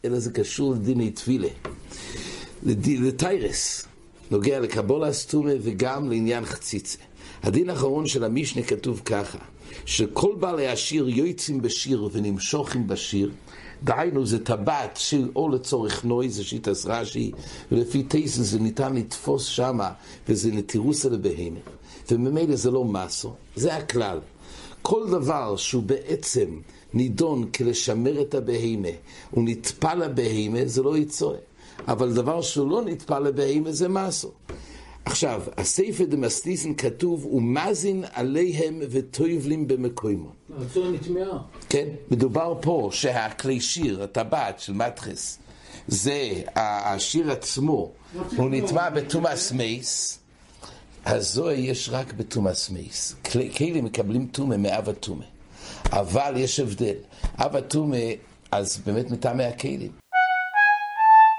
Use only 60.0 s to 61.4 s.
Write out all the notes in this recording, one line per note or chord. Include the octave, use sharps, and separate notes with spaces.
F#5
G#5
A5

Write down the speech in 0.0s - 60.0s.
אלא זה קשור לדיני תפילה. לתיירס, נוגע לקבולה סתומה וגם לעניין חציצה. הדין האחרון של המשנה כתוב ככה, שכל בעלי השיר יועצים בשיר ונמשוכים בשיר, דהיינו זה טבעת של או לצורך נוי, זה שיטס רש"י, ולפי טייסן זה ניתן לתפוס שמה, וזה נטירוסה לבהמה. וממילא זה לא מסו, זה הכלל. כל דבר שהוא בעצם נידון כלשמר את הבהמה, הוא נטפל לבהמה, זה לא יצואה. אבל דבר שהוא לא נטפל לבהמה זה מסו. עכשיו, הספר דמסטיסן כתוב, ומזין עליהם וטויבלים במקוימון. הצורה נטמעה. כן, מדובר פה שהכלי שיר, הטבעת של מטחס, זה השיר עצמו, הוא נטמע בתומאס מייס, הזוהי יש רק בתומאס מייס. כלים מקבלים טומא מאב הטומא. אבל יש הבדל. אב הטומא אז באמת מטעמי הכלים,